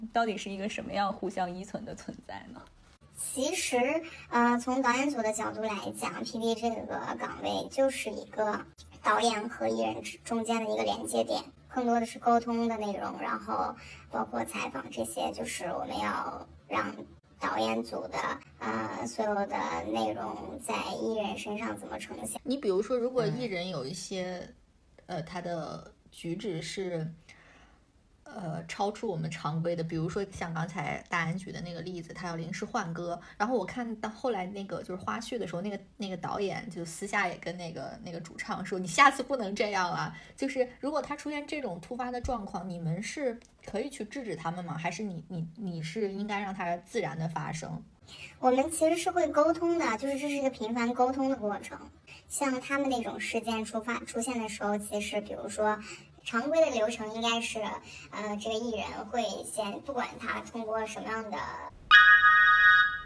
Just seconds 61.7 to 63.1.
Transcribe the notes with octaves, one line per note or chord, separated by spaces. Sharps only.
D#6 F#6 G#6 A#6